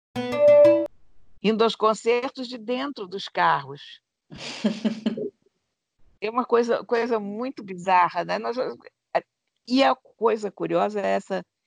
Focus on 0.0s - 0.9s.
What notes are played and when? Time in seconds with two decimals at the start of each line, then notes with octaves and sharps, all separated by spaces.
0.16 B3
0.32 D4
0.48 D4
0.65 E4